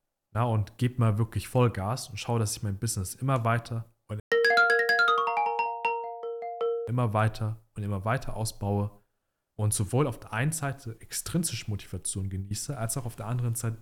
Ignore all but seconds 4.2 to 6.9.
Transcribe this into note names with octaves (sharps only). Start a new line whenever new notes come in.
A#4 A#6
G#6
F5
F6
A#4 G#6
A#6
F5 G#6
F6
A#4 D#6
C#6
F5 A#5
G#5
A#4 A#5
A#5
F5
A#4 A#5
F5
A#4
F5
A#4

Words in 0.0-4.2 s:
na, und gebe mal wirklich Vollgas und schaue, dass ich mein Business immer weiter und